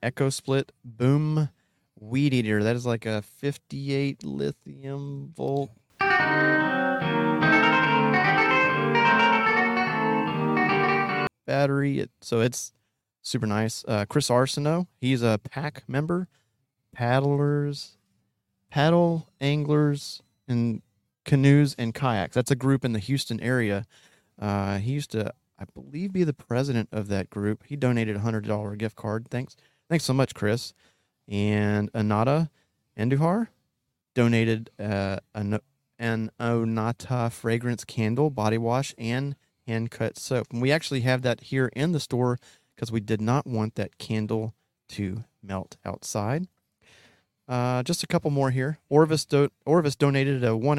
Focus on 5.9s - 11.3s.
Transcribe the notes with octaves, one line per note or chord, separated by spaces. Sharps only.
G4
F#4
D3 G3 C4 D#4
F#3 C4
D#3 F#3 A#3
D#3 A3 C4 D#4
A4
A#4
C5
D3 A3 C4 A#4
F#4
D#3 G3 C4 G4
A4
C5
D3 G3 A#3
A#4
F#3 A3 C4 C5
A#4
A4
F#3 A#3 A4
F#4
F#4
D#3 A3 C4 A4
D#3 G3 A#3
F#4
D3 G3 A#3 G4
F#4
G4
D3 G3 A#3 F#4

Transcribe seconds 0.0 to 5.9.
Echo Split Boom Weed Eater. That is like a 58 lithium volt